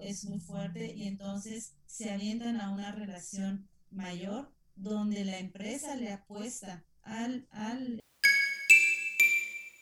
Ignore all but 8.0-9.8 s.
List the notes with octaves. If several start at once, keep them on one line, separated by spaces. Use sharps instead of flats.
G#6 C#7
D7 E7
D7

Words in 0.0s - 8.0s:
es muy fuerte y entonces se avientan a una relación mayor donde la empresa le apuesta al, al,